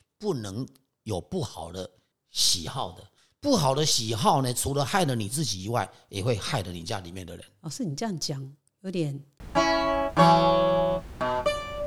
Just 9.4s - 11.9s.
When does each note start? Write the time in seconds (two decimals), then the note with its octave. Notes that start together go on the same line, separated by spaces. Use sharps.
9.55 C#4 E4
10.17 E3 F#3 C#5
11.21 B2
11.46 D5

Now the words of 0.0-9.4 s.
不能有不好的喜好的。不好的喜好呢，除了害了你自己以外，也会害了你家里面的人。老师，你这样讲有点